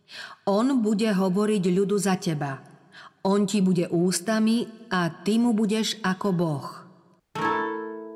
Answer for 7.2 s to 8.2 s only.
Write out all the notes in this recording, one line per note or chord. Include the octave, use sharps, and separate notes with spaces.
A3 E4 A4 A#4